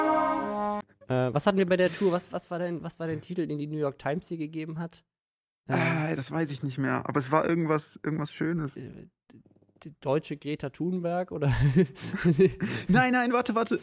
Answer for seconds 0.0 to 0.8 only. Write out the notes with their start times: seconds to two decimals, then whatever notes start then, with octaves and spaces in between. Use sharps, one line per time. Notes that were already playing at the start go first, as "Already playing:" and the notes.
Already playing: C#3 D#4
0.11 G#3
0.41 G#3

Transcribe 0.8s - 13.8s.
äh, was hatten wir bei der Tour? Was, was, war denn, was war denn Titel, den die New York Times hier gegeben hat? Äh, das weiß ich nicht mehr, aber es war irgendwas, irgendwas Schönes. Die deutsche Greta Thunberg oder? nein, nein, warte, warte.